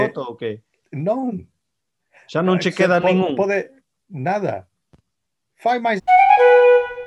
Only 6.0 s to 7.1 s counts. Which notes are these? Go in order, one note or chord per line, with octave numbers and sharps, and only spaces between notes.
F#5
G5
G#5
B4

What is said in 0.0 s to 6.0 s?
foto ou que? Non. Xa non ah, che queda pode, ningún. Pode... Nada. Fai máis